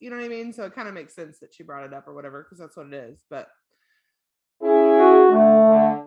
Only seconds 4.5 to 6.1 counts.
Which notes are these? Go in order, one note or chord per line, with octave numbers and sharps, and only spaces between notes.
C#4 E4 G#4
F#4
D3 A3
D3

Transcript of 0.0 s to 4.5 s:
You know what I mean? So it kind of makes sense that she brought it up or whatever because that's what it is. But